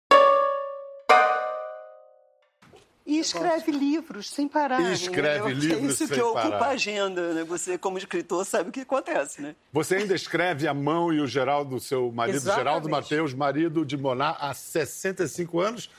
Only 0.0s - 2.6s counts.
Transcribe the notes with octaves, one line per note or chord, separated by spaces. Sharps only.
C#5 D5
C5 D5 D#5 F#5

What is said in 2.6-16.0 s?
E escreve livros sem parar. E escreve né? livros É isso sem que ocupa parar. a agenda, né? Você, como escritor, sabe o que acontece, né? Você ainda escreve a mão e o Geraldo, seu marido, Exatamente. Geraldo Mateus, marido de Monar, há 65 anos.